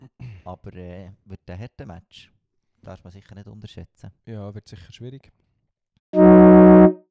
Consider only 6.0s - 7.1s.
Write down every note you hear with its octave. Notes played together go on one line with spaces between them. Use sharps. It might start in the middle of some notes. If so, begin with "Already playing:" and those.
F#3 D#4